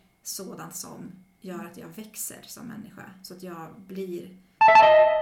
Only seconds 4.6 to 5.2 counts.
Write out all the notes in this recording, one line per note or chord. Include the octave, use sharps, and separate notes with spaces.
A5
E5
A5
D#5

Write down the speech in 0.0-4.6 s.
sådant som gör att jag växer som människa, så att jag blir